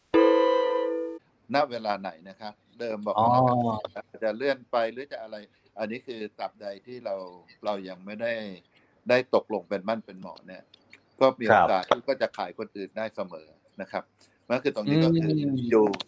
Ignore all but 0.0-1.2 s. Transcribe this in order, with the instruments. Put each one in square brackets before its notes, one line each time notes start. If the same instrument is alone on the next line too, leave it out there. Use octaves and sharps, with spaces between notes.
[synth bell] E4 A4 [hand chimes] B4 [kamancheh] C5 B5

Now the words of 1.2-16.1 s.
ณเวลาไหนนะครับ เดิมบอกอ๋อว่าจะเลื่อนไปหรือจะอะไรอันนี้คือตราบใดที่เราเรายังไม่ได้ได้ตกลงเป็นมั่นเป็นเหมาะเนี่ยก็มีคโอรับกาสที่ก็จะขายคนอื่นได้เสมอนะครับนั่นคือตรงนี้ก็คืออมอยู่